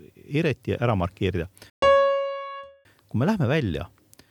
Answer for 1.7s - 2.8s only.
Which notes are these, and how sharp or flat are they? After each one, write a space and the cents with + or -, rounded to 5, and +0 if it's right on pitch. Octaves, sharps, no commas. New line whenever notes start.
C#5 -5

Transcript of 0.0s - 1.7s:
eriti ära markeerida.